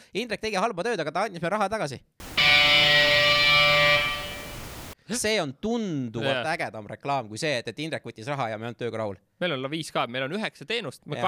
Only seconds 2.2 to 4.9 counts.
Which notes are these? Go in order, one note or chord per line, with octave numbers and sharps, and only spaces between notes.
D5 F#5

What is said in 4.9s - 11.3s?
see on tunduvalt yeah. ägedam reklaam kui see, et, et Indrek võttis raha ja me ei olnud tööga rahul. meil on Laviis ka, meil on üheksa teenust, me yeah.